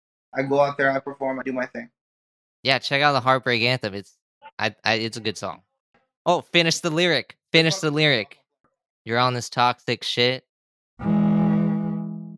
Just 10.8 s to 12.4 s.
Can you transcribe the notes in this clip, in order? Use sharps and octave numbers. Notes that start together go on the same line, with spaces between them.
E3 G#3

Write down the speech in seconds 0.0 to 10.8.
I go out there, I perform, I do my thing. Yeah, check out the Heartbreak Anthem. It's I, I it's a good song. Oh, finish the lyric. Finish the lyric. You're on this toxic shit.